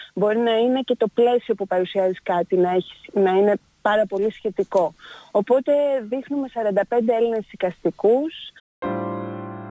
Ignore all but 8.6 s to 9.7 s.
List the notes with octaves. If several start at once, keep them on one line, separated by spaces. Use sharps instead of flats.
A2 G3 D4 F4 C5